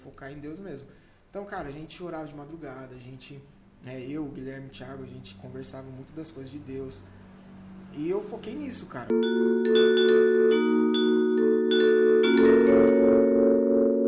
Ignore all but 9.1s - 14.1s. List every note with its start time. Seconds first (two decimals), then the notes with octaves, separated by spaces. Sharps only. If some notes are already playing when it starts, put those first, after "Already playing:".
Already playing: A#3 F4 A4
9.23 F#4
9.65 A4
9.75 F#4
9.97 F#4
10.09 A4
10.51 A#3 D#4 F#4
10.94 F#4
11.38 A4
11.71 F#4
11.80 A4
12.23 A#3 C#4 F4 F#4
12.38 A4
12.45 A#4
12.67 C#5
12.88 C#5